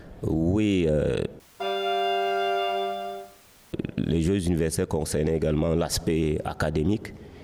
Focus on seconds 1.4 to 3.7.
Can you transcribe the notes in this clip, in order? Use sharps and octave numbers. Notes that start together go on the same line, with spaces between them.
G3 F5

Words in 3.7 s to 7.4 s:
les Jeux universitaires concernaient également l'aspect académique